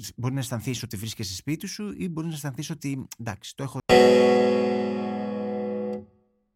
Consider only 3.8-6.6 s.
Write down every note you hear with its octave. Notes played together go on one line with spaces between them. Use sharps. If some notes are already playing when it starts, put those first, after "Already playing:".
G#2 B2 F#3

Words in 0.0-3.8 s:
μπορεί να αισθανθείς ότι βρίσκεσαι σπίτι σου ή μπορεί να αισθανθείς ότι εντάξει, το έχω